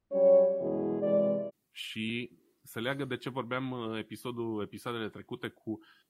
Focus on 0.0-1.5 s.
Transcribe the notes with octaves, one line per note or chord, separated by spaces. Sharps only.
F#3 G3 C#4 C#5
F#2 B2 E3 G#3 E4 G#4
C3 E3 G#3 D5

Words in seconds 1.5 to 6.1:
Și se leagă de ce vorbeam uh, episodul, episoadele trecute cu